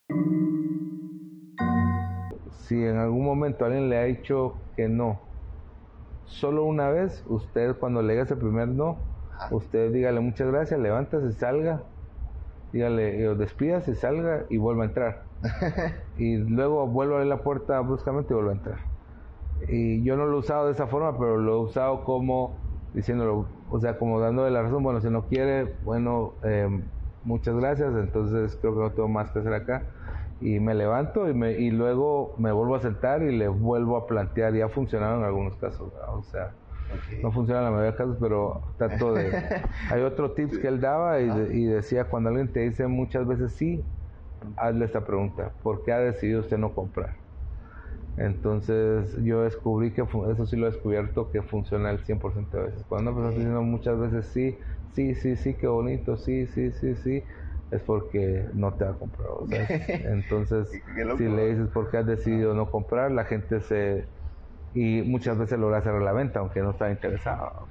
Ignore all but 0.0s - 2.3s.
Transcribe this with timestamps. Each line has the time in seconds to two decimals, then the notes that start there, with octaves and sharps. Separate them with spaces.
0.10 D#3 F3 F#3 D4 D#4
1.58 F#2 F3 A#3 F#5 C6 A#6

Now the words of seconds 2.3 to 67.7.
si en algún momento alguien le ha dicho que no, solo una vez, usted cuando le diga ese primer no, usted dígale muchas gracias, levántase, salga, dígale, eh, despídase, salga y vuelva a entrar. y luego vuelva a abrir la puerta bruscamente y vuelva a entrar. Y yo no lo he usado de esa forma, pero lo he usado como diciéndolo, o sea, como dándole la razón, bueno, si no quiere, bueno, eh, muchas gracias, entonces creo que no tengo más que hacer acá. Y me levanto y, me, y luego me vuelvo a sentar y le vuelvo a plantear, y ha funcionado en algunos casos, o sea, no funciona en la mayoría de casos, pero trato de... Hay otro tips que él daba y, y decía, cuando alguien te dice muchas veces sí, hazle esta pregunta, ¿por qué ha decidido usted no comprar? Entonces yo descubrí que eso sí lo he descubierto que funciona el 100% de veces. Cuando está diciendo muchas veces sí, sí, sí, sí, qué bonito, sí, sí, sí, sí, es porque no te ha comprado. Entonces, si le dices por qué has decidido no comprar, la gente se... Y muchas veces logra hacer la venta, aunque no está interesado.